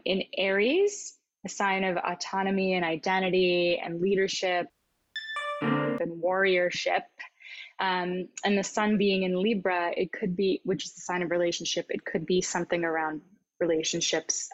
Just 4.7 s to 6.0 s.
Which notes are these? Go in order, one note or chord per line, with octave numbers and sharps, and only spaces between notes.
A6
D5
D3 A#3 C4